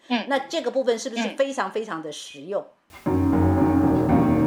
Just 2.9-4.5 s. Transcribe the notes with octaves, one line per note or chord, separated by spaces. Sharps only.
F#2 D#3
F#1
F#2 D#3
E1
D#2 D#3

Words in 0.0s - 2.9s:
嗯那这个部分是不是嗯非常非常的实用？